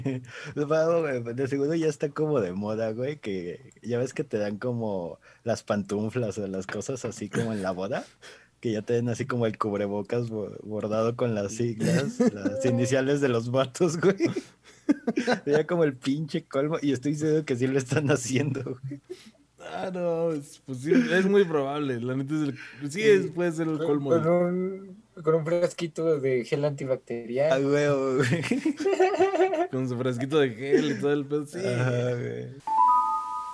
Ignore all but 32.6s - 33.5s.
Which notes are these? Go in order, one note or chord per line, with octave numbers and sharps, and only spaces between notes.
A5
B5
D#6